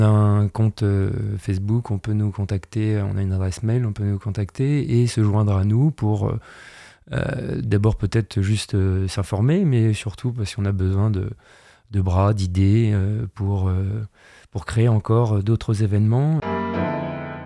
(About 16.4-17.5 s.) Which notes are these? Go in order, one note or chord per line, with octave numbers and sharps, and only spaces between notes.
F#2 G3 A#3
F2 G#2 D3 B3 E4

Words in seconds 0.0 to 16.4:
a un compte Facebook, on peut nous contacter, on a une adresse mail, on peut nous contacter et se joindre à nous pour d'abord peut-être juste s'informer, mais surtout parce qu'on a besoin de bras, d'idées pour pour créer encore d'autres événements,